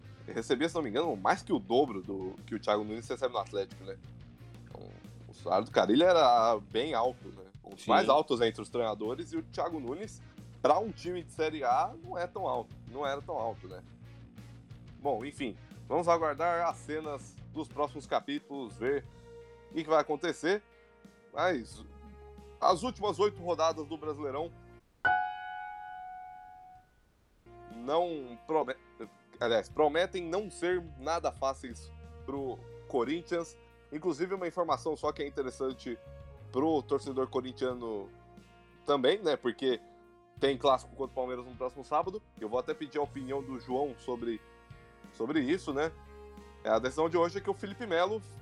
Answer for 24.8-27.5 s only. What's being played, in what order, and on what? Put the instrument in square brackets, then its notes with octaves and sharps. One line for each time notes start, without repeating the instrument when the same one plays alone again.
[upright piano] F#5 G#5 F#6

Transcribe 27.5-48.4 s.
não prometem, aliás, prometem não ser nada fáceis pro Corinthians. Inclusive, uma informação só que é interessante pro torcedor corintiano também, né? Porque tem clássico contra o Palmeiras no próximo sábado. Eu vou até pedir a opinião do João sobre, sobre isso, né? É, a decisão de hoje é que o Felipe Melo